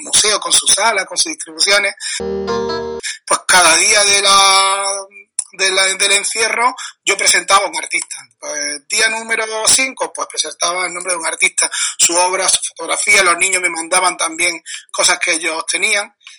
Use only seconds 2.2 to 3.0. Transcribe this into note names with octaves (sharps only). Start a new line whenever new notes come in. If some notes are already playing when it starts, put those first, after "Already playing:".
Already playing: D#2 G3
A#3 F4
E4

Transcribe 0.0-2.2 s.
museo con su sala, con sus distribuciones,